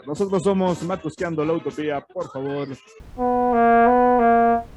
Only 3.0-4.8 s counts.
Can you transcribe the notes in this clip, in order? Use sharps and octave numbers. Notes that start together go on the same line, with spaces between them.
B3
A#3
B3
A#3